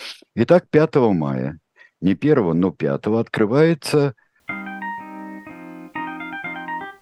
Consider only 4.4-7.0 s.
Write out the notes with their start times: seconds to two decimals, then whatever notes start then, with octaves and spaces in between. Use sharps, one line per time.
4.49 G3 C4 D#4 F5
4.66 G5
4.82 A#5
4.98 G3 C4 D#4
5.47 F3 C4 D#4
5.95 F3 C4 D#4 A#5
6.07 G5
6.20 F5
6.33 G5
6.44 F3 C4 D#4 F5
6.56 G5
6.68 A#5
6.81 G4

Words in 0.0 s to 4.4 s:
Итак, 5 мая, не 1, но 5 открывается,